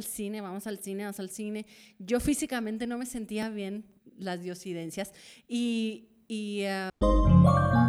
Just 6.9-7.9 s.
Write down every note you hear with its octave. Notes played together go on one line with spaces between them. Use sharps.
G1 G#3 D#4 C5 D#5 C6
F#2 C#3 F3
C#5 D5 F5 C#6 D6
G6
B2 A#3 G#5